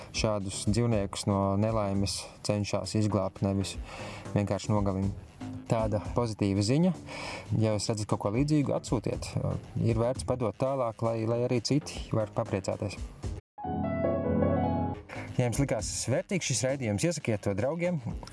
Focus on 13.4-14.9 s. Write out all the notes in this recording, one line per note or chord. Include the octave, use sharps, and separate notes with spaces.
G#5
F#1 E2 B2 G#3 F#5
E5
C#5
F#1 E2 B2 G#3 B4
B4
C#5
E5
F#5
G#5